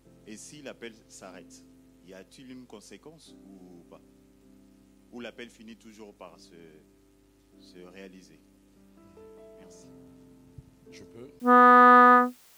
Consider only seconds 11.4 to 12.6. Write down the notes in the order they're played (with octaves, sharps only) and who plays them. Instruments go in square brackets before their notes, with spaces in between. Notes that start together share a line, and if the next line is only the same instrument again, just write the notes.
[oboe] B3